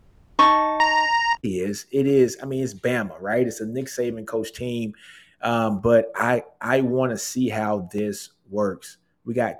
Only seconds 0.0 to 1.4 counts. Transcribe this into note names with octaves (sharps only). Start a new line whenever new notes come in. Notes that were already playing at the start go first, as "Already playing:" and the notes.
D#4 A5 C#6
A#5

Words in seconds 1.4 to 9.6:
is. It is. I mean, it's Bama, right? It's a Nick Saban coach team. Um, but I I want to see how this works. We got